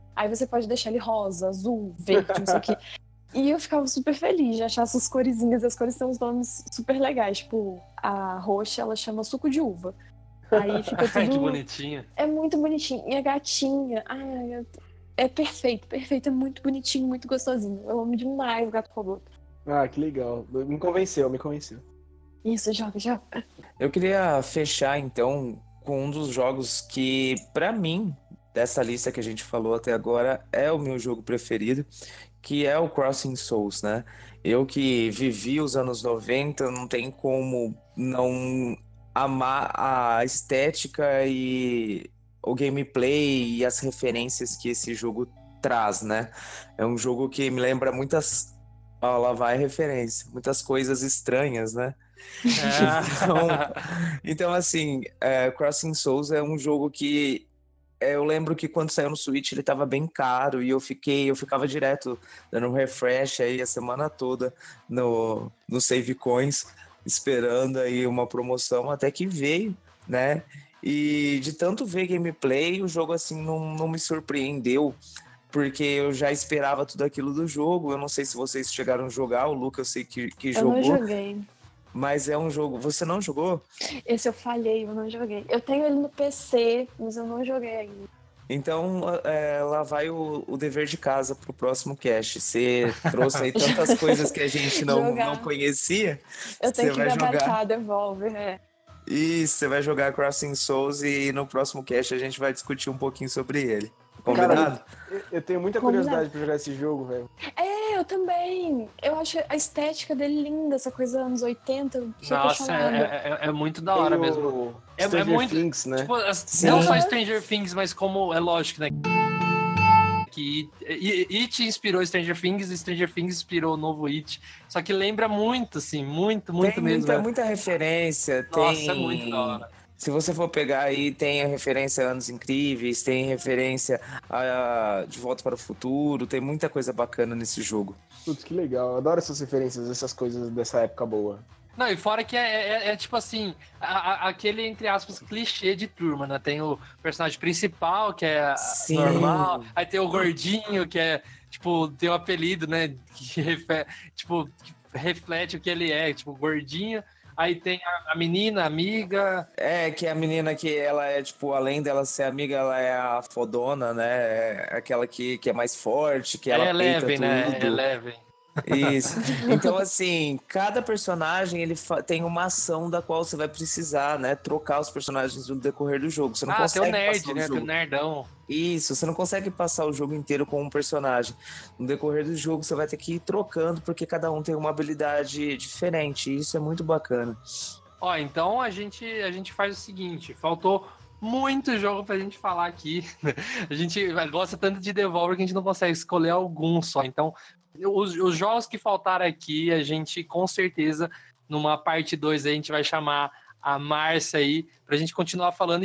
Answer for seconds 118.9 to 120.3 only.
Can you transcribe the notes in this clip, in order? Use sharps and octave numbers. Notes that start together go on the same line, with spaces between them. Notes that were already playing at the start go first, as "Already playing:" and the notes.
Already playing: D3 A3
F3 A4
F3 A4
G2 A4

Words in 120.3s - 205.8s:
Que It, It inspirou Stranger Things e Stranger Things inspirou o novo It. Só que lembra muito, assim, muito, muito tem mesmo. muita, né? muita referência. Nossa, tem... é muito da hora. Se você for pegar aí, tem a referência a Anos Incríveis, tem referência a De Volta para o Futuro, tem muita coisa bacana nesse jogo. Putz, que legal. Eu adoro essas referências, essas coisas dessa época boa. Não, e fora que é, é- é tipo assim, a- a- aquele, entre aspas, clichê de turma, né? Tem o personagem principal, que é Sim. normal, aí tem o gordinho, que é, tipo, tem o apelido, né? Que tipo, que reflete o que ele é, tipo, gordinho. Aí tem a, a menina, amiga. É, que a menina que ela é, tipo, além dela ser amiga, ela é a fodona, né? É aquela que, que é mais forte, que ela é Eleven, né? tudo. Eleven. Isso. Então, assim, cada personagem ele tem uma ação da qual você vai precisar, né? Trocar os personagens no decorrer do jogo. Você não Ah, tem consegue o nerd, passar o né? Tem o jogo. nerdão. Isso, você não consegue passar o jogo inteiro com um personagem. No decorrer do jogo, você vai ter que ir trocando, porque cada um tem uma habilidade diferente. E isso é muito bacana. Ó, então a gente, a gente faz o seguinte: faltou muito jogo pra gente falar aqui. A gente gosta tanto de Devolver que a gente não consegue escolher algum só. Então, os, os jogos que faltaram aqui, a gente com certeza, numa parte 2, a gente vai chamar a Márcia aí pra gente continuar falando.